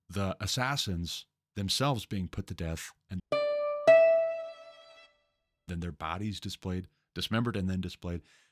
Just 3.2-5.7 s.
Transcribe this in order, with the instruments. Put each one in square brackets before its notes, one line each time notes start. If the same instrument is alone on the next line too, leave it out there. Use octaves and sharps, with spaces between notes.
[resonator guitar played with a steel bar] D5
E5